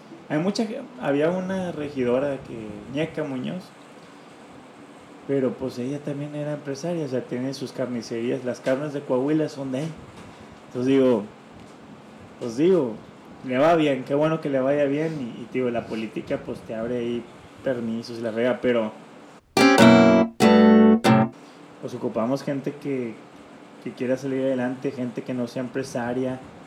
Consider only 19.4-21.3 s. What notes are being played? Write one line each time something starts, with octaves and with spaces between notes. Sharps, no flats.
C4 C#4 G4
F#2 B2 A#3 E4
G2 A3 F#4
F#2 A2 C3